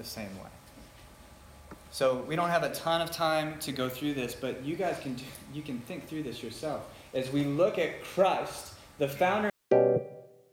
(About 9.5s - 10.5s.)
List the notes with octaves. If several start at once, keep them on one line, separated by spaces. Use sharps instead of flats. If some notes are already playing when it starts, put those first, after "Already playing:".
B2 G3 C#4 G4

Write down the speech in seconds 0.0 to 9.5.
same way. So we don't have a ton of time to go through this, but you guys can do, you can think through this yourself as we look at Christ the founder